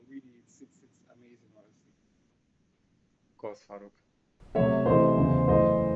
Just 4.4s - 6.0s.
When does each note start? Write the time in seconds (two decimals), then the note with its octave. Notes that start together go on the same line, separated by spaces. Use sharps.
4.55 C3 F#3 A3 C#5 E5
4.86 C3 E3 A3 C5 D#5
5.17 E2 C#3 F#3
5.48 F#2 E3 A3 C5 D#5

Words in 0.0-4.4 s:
Really, it's it's it's amazing, honestly. Of course, Farooq.